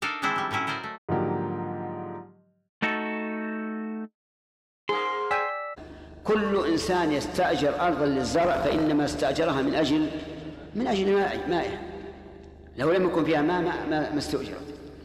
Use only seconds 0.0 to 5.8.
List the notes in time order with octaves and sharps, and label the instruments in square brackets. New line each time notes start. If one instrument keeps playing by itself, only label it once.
[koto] D4 D#4 A4 A#4 F5
D#3 E3 G#3 C4 D4 E4
F#3 G3
A2 F#3 C#4 E4 A#5
A#4 C5 D5 D#5 G#5
A3
[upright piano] G#2 D3 F3 F#3 A#3 G4
[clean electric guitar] A3 D#4 F#4 A4
[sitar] G#2 A#3 [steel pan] G#4 [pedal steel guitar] C6
[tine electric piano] D5 E6 B6 [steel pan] G5 G#5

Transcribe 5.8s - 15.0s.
كل إنسان يستأجر أرضا للزرع فإنما استأجرها من أجل من أجل مائها لو لم يكن فيها ما, ما, ما استؤجرت.